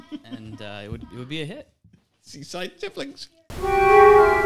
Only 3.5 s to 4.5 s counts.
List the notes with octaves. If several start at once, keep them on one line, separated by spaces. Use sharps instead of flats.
F#4 G4 C#6
G#4
F4 E5 F6
G4